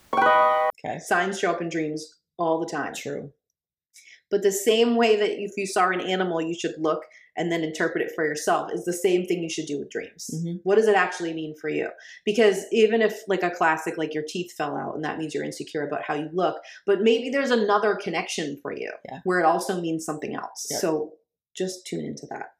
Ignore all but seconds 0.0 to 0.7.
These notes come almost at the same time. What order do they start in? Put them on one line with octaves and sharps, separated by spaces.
C#6 G5 B4 D#5